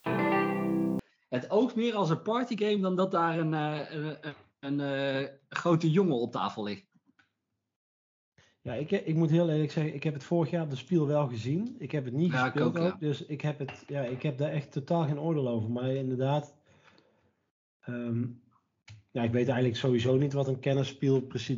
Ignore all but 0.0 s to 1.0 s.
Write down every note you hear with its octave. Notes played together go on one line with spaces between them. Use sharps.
C2 C3 E3 A3
D4
G4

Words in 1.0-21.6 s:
Het oogt meer als een partygame dan dat daar een, een, een, een grote jongen op tafel ligt. Ja, ik, ik moet heel eerlijk zeggen, ik heb het vorig jaar op de spiel wel gezien. Ik heb het niet ja, gespeeld ook, dus ik heb, het, ja, ik heb daar echt totaal geen oordeel over. Maar inderdaad, um, ja, ik weet eigenlijk sowieso niet wat een kennisspiel precies...